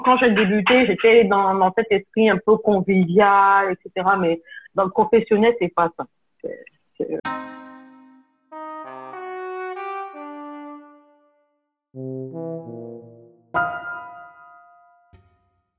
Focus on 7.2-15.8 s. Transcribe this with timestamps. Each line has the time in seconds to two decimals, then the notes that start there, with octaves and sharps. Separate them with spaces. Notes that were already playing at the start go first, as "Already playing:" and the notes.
7.25 C4 D#4
8.52 D#4
8.84 C3
9.13 F#4
9.76 G4
10.14 D4
11.95 C3
12.32 E3
12.65 A#2
13.54 F5 B5 D#6 F6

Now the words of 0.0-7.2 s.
quand j'ai débuté, j'étais dans, dans cet esprit un peu convivial, etc. Mais dans le professionnel, c'est pas ça. C'est